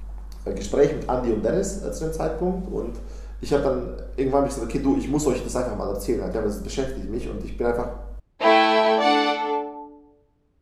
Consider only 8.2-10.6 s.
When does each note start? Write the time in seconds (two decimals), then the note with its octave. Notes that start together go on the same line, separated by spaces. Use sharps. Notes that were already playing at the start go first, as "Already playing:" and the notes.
8.42 A3 E4 A4 E5 G5
9.01 D4 A4 D5 F#5